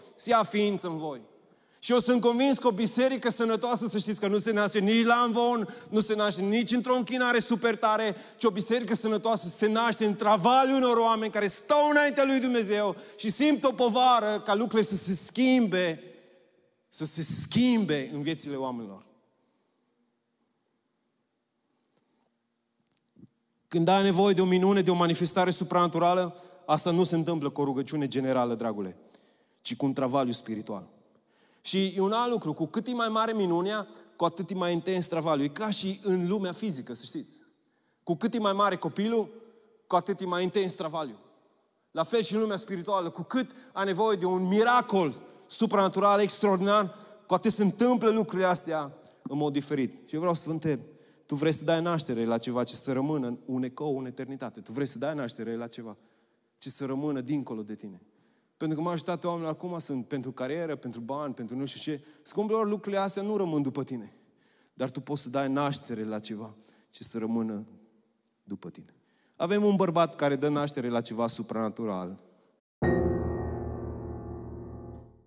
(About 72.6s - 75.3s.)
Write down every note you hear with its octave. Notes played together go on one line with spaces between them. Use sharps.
D#1 B1 E2 F3 F#4 A#6